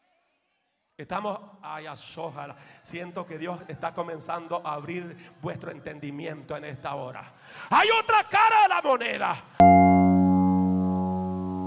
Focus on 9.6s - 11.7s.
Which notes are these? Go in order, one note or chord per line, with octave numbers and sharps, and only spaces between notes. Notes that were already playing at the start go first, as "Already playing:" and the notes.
Already playing: F#2 F5